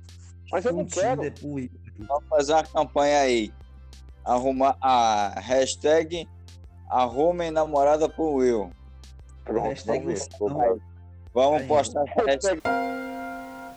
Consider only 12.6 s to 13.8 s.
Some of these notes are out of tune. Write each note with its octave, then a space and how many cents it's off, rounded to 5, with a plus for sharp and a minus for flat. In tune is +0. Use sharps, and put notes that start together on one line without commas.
C4 +0 A#4 +30 F5 +0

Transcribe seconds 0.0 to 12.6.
Mas eu não quero. Vamos fazer uma campanha aí. Arrumar a hashtag arrumem namorada pro Will. Pronto, Hashtag vamos ver. Vamos postar essa hashtag.